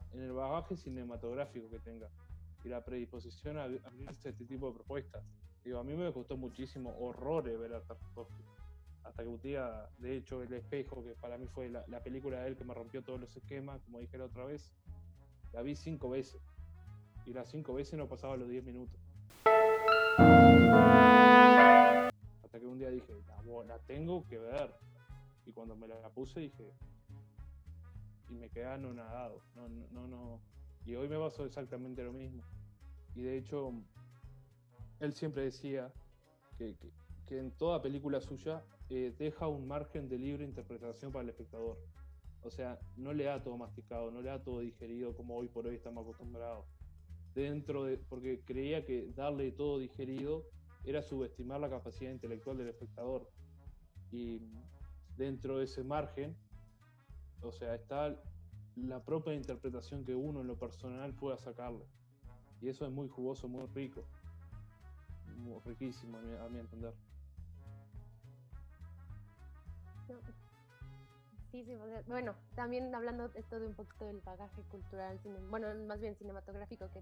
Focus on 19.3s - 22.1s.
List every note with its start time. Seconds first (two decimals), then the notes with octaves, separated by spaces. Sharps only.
19.46 A4 E5
19.88 E6 F6
20.19 F2 A#2 D#3 F5
20.73 A3 B3
21.58 D5 F5 F#5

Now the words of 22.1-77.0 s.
Hasta que un día dije, la, la tengo que ver. Y cuando me la puse dije, y me quedé anonadado. No, no, no. Y hoy me pasó exactamente lo mismo. Y de hecho, él siempre decía que, en toda película suya eh, deja un margen de libre interpretación para el espectador. O sea, no le da todo masticado, no le da todo digerido como hoy por hoy estamos acostumbrados. Dentro de, porque creía que darle todo digerido era subestimar la capacidad intelectual del espectador. Y dentro de ese margen, o sea, está la propia interpretación que uno en lo personal pueda sacarle. Y eso es muy jugoso, muy rico riquísimo a mi, entender. Sí, sí, bueno, también hablando esto de un poquito del bagaje cultural, bueno, más bien cinematográfico que